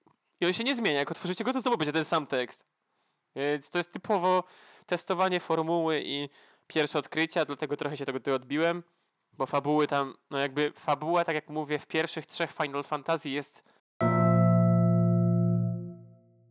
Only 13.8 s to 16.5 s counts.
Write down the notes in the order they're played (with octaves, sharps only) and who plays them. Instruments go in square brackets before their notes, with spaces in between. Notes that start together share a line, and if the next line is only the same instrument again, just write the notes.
[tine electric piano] A#2 F3 E5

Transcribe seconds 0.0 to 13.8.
i on się nie zmienia. Jak otworzycie go, to znowu będzie ten sam tekst. Więc to jest typowo testowanie formuły i pierwsze odkrycia, dlatego trochę się tego odbiłem, bo fabuły tam, no jakby fabuła, tak jak mówię, w pierwszych trzech Final Fantasy jest,